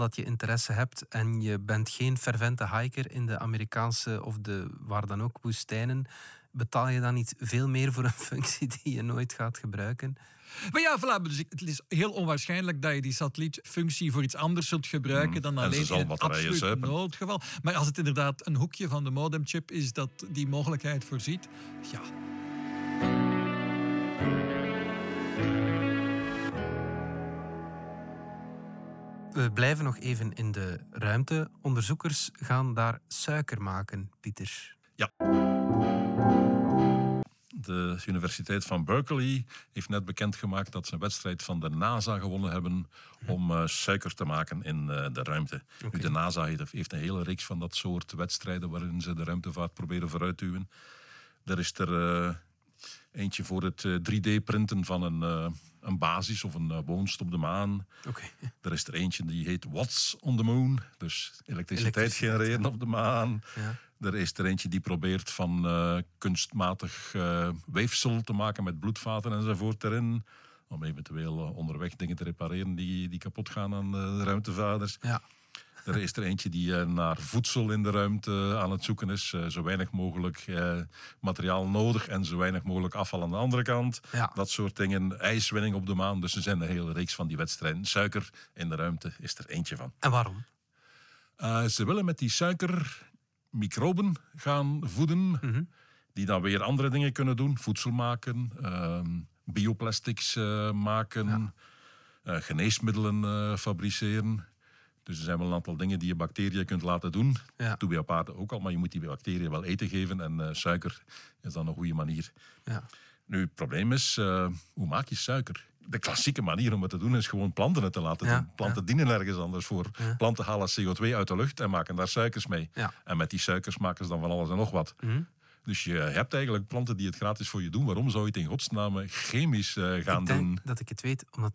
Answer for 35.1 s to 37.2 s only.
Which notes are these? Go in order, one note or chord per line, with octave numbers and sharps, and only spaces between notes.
E3 G3 C4 E4
A#2 G3 C#4 F4
A#2 G3 C4 E4
C3 E3 G3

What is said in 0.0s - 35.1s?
dat je interesse hebt en je bent geen fervente hiker in de Amerikaanse of de waar dan ook woestijnen betaal je dan niet veel meer voor een functie die je nooit gaat gebruiken? Maar ja, voilà, dus het is heel onwaarschijnlijk dat je die satellietfunctie voor iets anders zult gebruiken hmm. dan alleen in het absoluut noodgeval. Maar als het inderdaad een hoekje van de modemchip is dat die mogelijkheid voorziet, ja. We blijven nog even in de ruimte. Onderzoekers gaan daar suiker maken, Pieter.